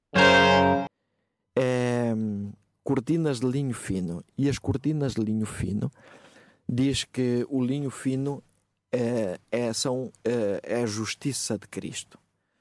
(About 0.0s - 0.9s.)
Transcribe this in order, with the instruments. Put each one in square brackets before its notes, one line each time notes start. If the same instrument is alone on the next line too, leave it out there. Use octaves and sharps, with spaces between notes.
[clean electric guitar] F#2 A#4 [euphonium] C#3 [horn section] C#4 C5